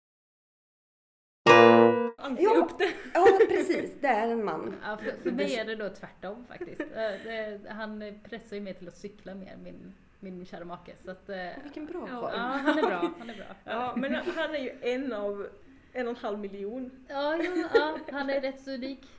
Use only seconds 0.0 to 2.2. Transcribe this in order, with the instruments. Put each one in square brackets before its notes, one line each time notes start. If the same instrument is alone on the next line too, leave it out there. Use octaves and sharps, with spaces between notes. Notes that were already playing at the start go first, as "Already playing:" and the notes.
[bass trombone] A#2 [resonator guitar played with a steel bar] A#3 B4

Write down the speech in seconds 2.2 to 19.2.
alltid Ja. upp det. Ja, precis. Det är en man. Ja, för, för mig är det då tvärtom faktiskt. Han pressar ju mig till att cykla mer, min, min kära make. Så att, Vilken bra Ja, karl. ja, han är bra. Han är bra. Ja, men han är ju en av en och en halv miljon. Ja, jo, ja, han är rätt så unik.